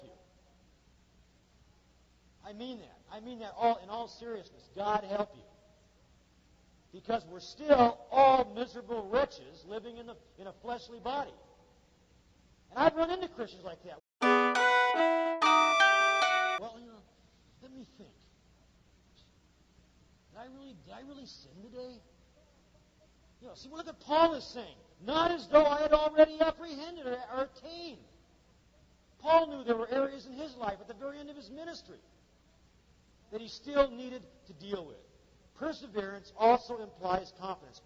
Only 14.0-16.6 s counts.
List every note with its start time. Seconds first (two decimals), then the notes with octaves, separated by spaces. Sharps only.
14.22 B3 G#4 D5
14.55 B4 F#5
14.96 E4
15.42 D#4 F#4 E5 D6
15.80 G4
16.22 F#4 F#5